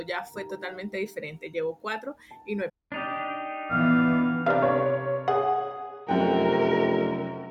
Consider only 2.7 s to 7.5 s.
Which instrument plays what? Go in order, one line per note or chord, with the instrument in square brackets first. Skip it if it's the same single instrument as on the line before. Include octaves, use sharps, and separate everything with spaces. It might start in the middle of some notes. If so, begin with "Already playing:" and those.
[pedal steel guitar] D4 D#4 G4
[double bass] E3 B3 [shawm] F5
[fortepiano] C3 D4 B4 [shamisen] D#4 F5
[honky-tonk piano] C#5
[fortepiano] G#4 [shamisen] F#5
[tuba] F1 [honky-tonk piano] F#2 F#5 G5 [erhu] A#4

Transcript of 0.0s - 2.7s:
ya fue totalmente diferente, llevo cuatro y no he